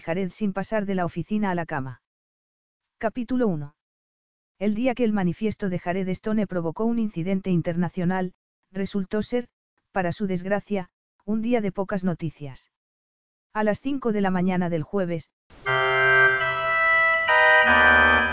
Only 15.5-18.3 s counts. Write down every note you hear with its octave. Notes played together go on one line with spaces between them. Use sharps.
C3 G4 F5 G6
E5 B5
B4 D#5 G5 A#5 B5
D#2 B3 D5 G#5 F#6 G6